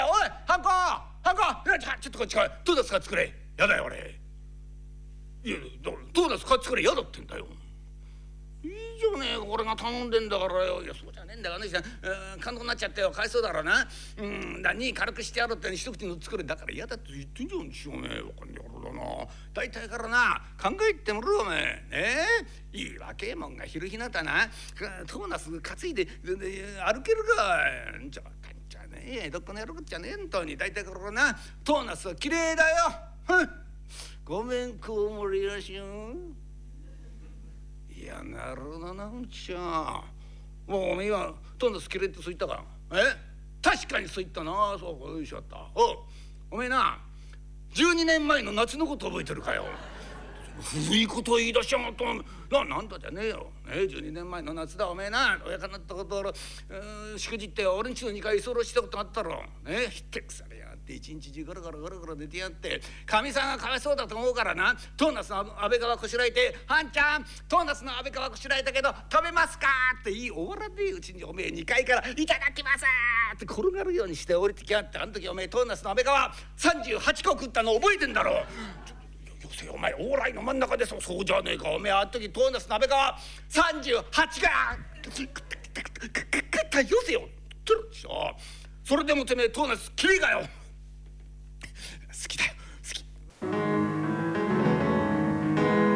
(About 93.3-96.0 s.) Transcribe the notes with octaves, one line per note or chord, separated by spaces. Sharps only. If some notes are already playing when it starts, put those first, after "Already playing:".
G#2 F#3
G#3
D#3
G#2
D#3
A2
E3
F#2 G#3
C#3 E3 F#3 A3
C#4
E2 G#3 B3
B2 A3 C#4
G#2
D#3
G#2
D#3
A2 G#3 B3
E3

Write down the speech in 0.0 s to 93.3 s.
おいハンコハンコ。ちょっとこっち来い。トーナス買ってくれ。やだよ俺。いやトーナス買ってくれやだってんだよ。いいじゃねえ俺が頼んでんだからよ。いやそうじゃねえんだからね。えー、感動になっちゃってよ。かいそうだろうな。うん何軽くしてやるって一口の作る。だから嫌だって言ってんじゃんしょうね。わかんねえからな。大体からな考えてもらうおめえ。えいい若えもんが昼日なたな。トーナス担いで歩けるかじゃじゃねえ。どこのやることじゃねえんとに。大体からなトーナスは綺麗だよ。ごめんこうもりやしんいやなるほどなんちゃもうおめえはとんど好きれってそう言ったかえ？確かにそう言ったな。そうかよいしょった。おおめえな 12年前の夏のこと覚えてるかよ。古いこと言い出しやがった。ななんだじゃねえよ、ね、12年前の夏だ。おめえな親方になったことをしくじって俺んちの2回居候したことがあったろ。ねひってくされやがって。一日中ゴロゴロゴロゴロ寝てやって。かみさんがかわいそうだと思うからな。トーナスの安倍川こしらえて「はんちゃんトーナスの安倍川こしらえたけど食べますか?」って。言い終わらねえうちにおめえ2階から「いただきます!」って。転がるようにして降りてきやがって。あの時おめえトーナスの安倍川38個食ったの覚えてんだろ。せお前往来の真ん中でそそうじゃねえか。おめえあの時トーナス鍋が 38が たよせよってるでしょそれでもてめえトーナスきれいかよ好きだよ好き